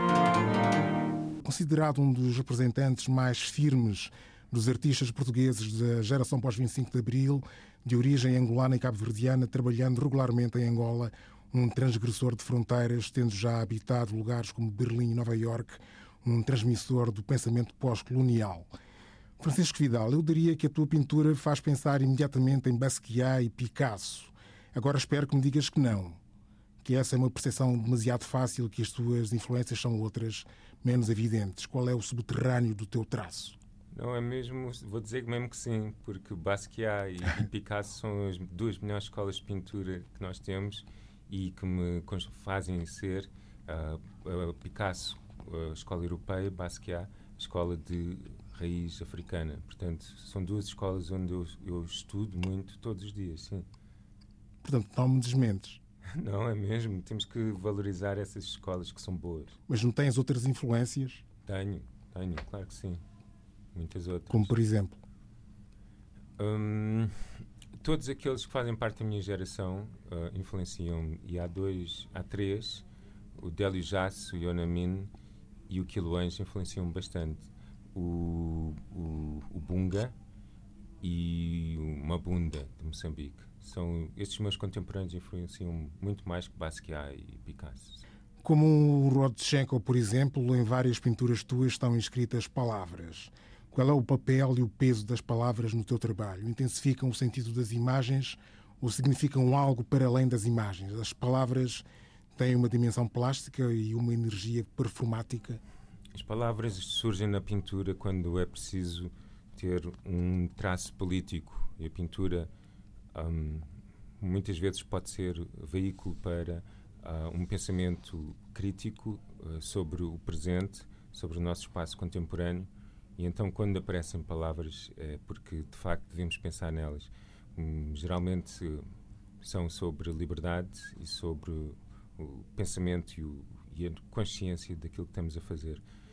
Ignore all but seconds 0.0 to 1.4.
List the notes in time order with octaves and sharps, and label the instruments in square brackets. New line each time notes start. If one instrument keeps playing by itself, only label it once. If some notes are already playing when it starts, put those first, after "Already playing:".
Already playing: [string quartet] F3 A#3 F4
[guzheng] D3
C3
A#2
A2
[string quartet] A#2 G3 A#3 D#4
[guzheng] C3
D3
D#3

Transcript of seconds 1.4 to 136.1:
considerado um dos representantes mais firmes dos artistas portugueses da geração pós-25 de Abril, de origem angolana e cabo-verdiana, trabalhando regularmente em Angola, um transgressor de fronteiras, tendo já habitado lugares como Berlim e Nova Iorque, um transmissor do pensamento pós-colonial. Francisco Vidal, eu diria que a tua pintura faz pensar imediatamente em Basquiat e Picasso. Agora espero que me digas que não, que essa é uma percepção demasiado fácil, que as tuas influências são outras, menos evidentes. Qual é o subterrâneo do teu traço? Não, é mesmo, vou dizer mesmo que sim, porque Basquiat e, Picasso são as duas melhores escolas de pintura que nós temos e que me fazem ser uh, Picasso a escola europeia, Basquiat, a escola de raiz africana. Portanto, são duas escolas onde eu, eu estudo muito todos os dias, sim. Portanto, não me desmentes. Não, é mesmo. Temos que valorizar essas escolas que são boas. Mas não tens outras influências? Tenho, tenho, claro que sim. Muitas outras. Como por exemplo? Hum, todos aqueles que fazem parte da minha geração uh, influenciam e há dois, há três, o Délio Jasso, o Yonamin e o Quiloange influenciam bastante. O, o, o Bunga e o Mabunda, de Moçambique. São, estes meus contemporâneos influenciam muito mais que Basquiat e Picasso. Como o Rodchenko, por exemplo, em várias pinturas tuas estão escritas palavras. Qual é o papel e o peso das palavras no teu trabalho? Intensificam o sentido das imagens ou significam algo para além das imagens? As palavras têm uma dimensão plástica e uma energia performática? As palavras surgem na pintura quando é preciso ter um traço político e a pintura um, muitas vezes pode ser veículo para uh, um pensamento crítico uh, sobre o presente, sobre o nosso espaço contemporâneo e então quando aparecem palavras é porque de facto devemos pensar nelas. Um, geralmente são sobre liberdade e sobre o pensamento e, o, e, a consciência daquilo que estamos a fazer.